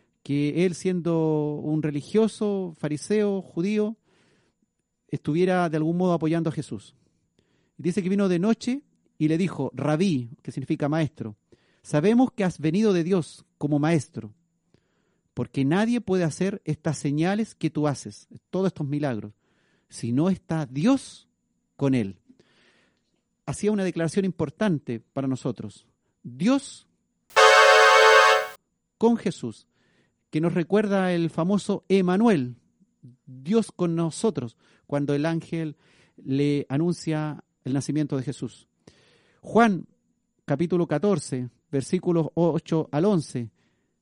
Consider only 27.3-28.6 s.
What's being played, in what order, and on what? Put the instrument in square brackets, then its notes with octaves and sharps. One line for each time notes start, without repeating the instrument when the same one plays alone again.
[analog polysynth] A4 C5 C#5 D#5 F#5 G6